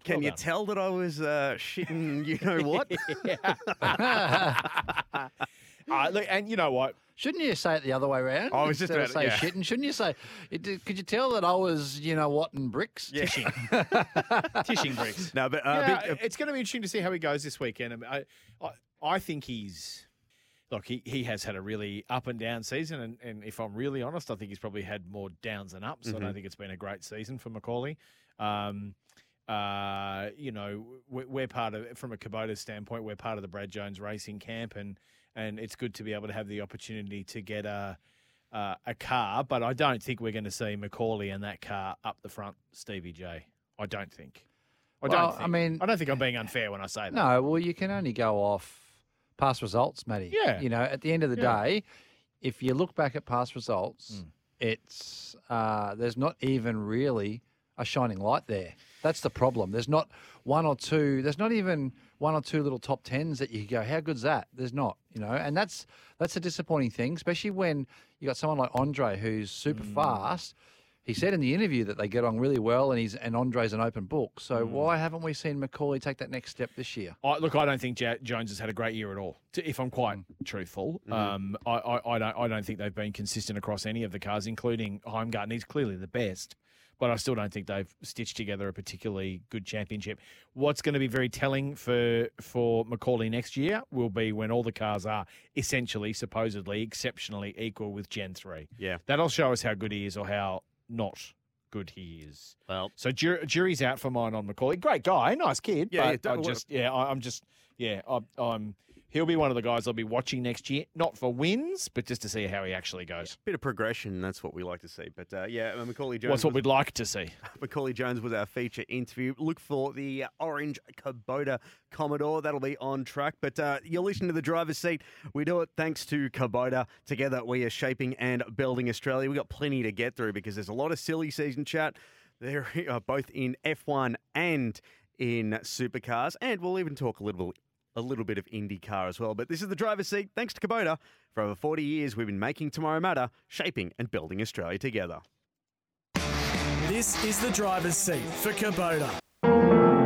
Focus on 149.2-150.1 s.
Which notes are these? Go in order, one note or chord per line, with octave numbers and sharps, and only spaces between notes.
E2 A#3
F3
A3
C3